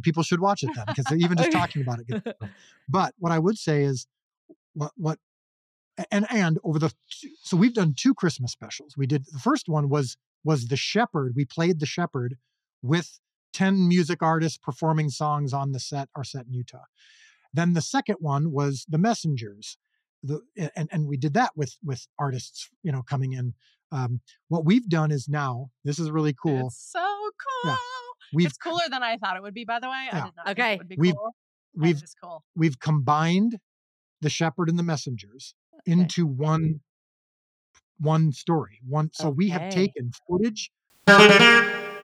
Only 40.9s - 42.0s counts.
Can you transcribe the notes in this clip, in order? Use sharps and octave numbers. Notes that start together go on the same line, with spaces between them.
G3
G#3
G3
A#3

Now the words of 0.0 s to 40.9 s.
People should watch it then, because they're even just talking about it. But what I would say is, what what and and over the so we've done two Christmas specials. We did the first one was was the shepherd. We played the shepherd with 10 music artists performing songs on the set, our set in Utah. Then the second one was the messengers. The, and, and we did that with with artists, you know, coming in. Um, what we've done is now this is really cool. It's so cool. Yeah. We've, it's cooler than I thought it would be. By the way, yeah. okay. we've cool. we've cool. we've combined the shepherd and the messengers okay. into one one story. One so okay. we have taken footage